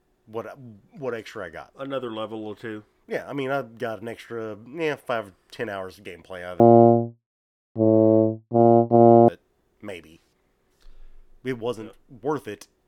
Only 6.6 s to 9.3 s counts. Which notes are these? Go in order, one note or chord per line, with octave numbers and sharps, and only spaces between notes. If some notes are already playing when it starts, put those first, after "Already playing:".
Already playing: A#2
A2
A#2
A#2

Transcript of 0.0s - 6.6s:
what what extra I got. Another level or two. Yeah, I mean, I got an extra, yeah, five, ten hours of gameplay out of